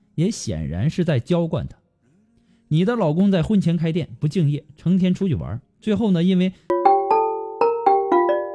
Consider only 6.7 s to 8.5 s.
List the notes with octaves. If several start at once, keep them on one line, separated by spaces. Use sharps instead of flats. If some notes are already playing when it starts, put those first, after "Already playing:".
Already playing: F4 C#5
G4 G5
A4 A5
A#4 A#5
G4 G5
F4 F5
D5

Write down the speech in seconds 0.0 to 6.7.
也显然是在娇惯他。你的老公在婚前开店不敬业，成天出去玩，最后呢，因为